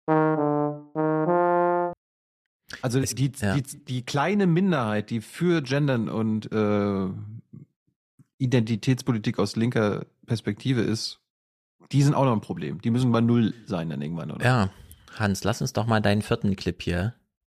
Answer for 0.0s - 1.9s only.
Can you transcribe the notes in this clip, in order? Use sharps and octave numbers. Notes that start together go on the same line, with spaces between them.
D#3
D3
D#3
F3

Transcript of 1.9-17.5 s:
Also es, die, ja. die, die kleine Minderheit, die für Gendern und äh, Identitätspolitik aus linker Perspektive ist, die sind auch noch ein Problem. Die müssen bei Null sein dann irgendwann, oder? Ja. Hans, lass uns doch mal deinen vierten Clip hier.